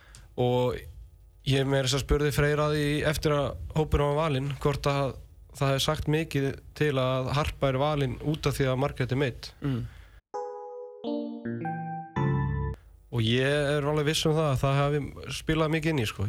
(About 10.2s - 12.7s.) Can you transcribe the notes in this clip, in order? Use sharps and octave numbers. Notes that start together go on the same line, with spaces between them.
G#4 B4
A#3 D4
A#2
E3 G5
C#2 G2 F3 A4 B5 A6